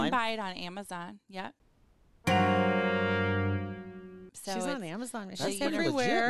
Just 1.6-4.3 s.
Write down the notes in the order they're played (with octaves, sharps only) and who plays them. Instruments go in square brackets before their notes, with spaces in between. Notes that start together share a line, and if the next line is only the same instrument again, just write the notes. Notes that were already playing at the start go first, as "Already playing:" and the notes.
[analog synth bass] G2 [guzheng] F#3 [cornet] A#3 [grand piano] C5 F#5 F7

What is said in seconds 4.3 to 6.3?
So She's on Amazon. That's She's everywhere.